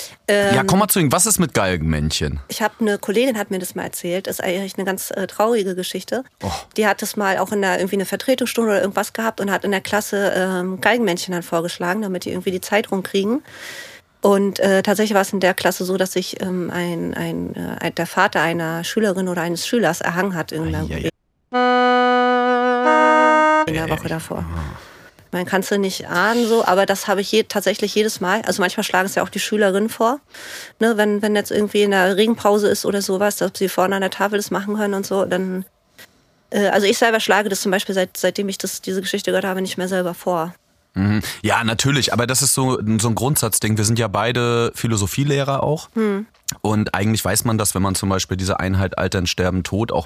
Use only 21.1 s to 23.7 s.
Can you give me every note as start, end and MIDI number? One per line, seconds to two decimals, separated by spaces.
21.54 23.41 59
22.85 23.62 63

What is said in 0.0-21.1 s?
Ähm, Ja, komm mal zu ihm. Was ist mit Galgenmännchen? Ich habe eine Kollegin hat mir das mal erzählt. Das ist eigentlich eine ganz äh, traurige Geschichte. Oh. Die hat das mal auch in der irgendwie eine Vertretungsstunde oder irgendwas gehabt und hat in der Klasse ähm, Geigenmännchen dann vorgeschlagen, damit die irgendwie die Zeit rumkriegen. Und äh, tatsächlich war es in der Klasse so, dass sich ähm, ein, ein, äh, der Vater einer Schülerin oder eines Schülers erhangen hat in der, Eieiei.